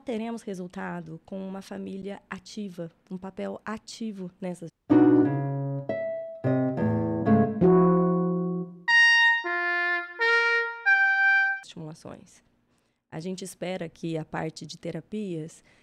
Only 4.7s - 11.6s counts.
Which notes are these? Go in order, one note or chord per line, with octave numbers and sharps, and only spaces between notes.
B2 D4 D#4 F#4
C#3
E5
C3 D#5
E2 A2
G#2 C#3 G#3 A3
F3 E4 F#4
A#5
F4
A#4
G5